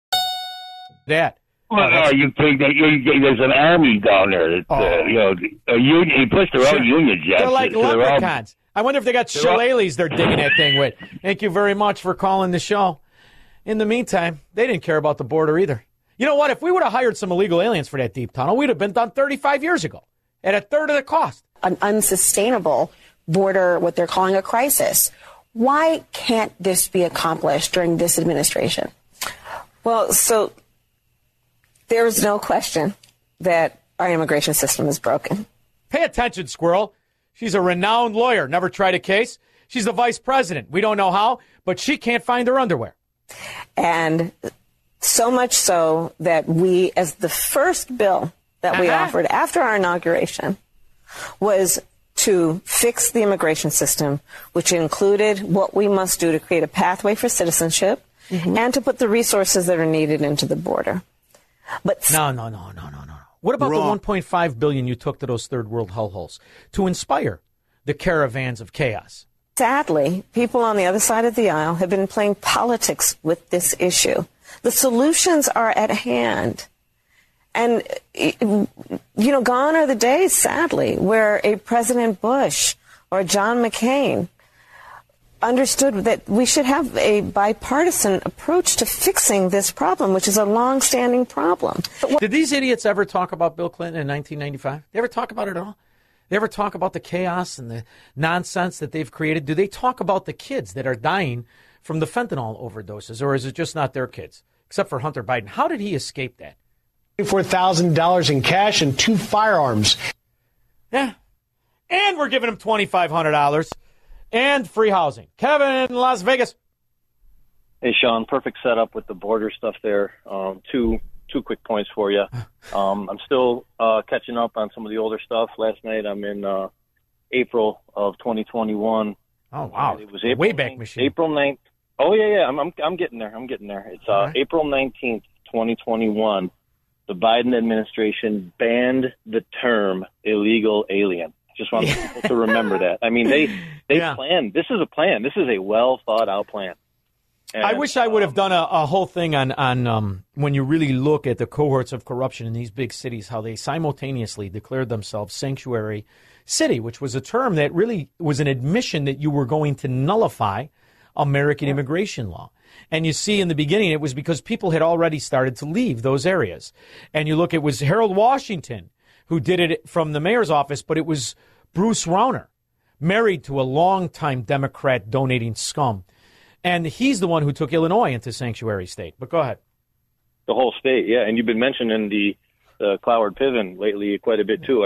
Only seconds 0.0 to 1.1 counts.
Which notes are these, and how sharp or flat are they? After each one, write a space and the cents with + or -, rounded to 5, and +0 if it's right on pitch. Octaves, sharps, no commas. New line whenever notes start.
F#5 -5